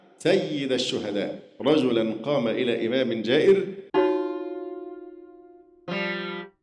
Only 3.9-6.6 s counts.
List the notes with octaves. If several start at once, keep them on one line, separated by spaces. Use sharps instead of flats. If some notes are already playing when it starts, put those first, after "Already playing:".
D#4 F4 F#4 C#5
F3 G3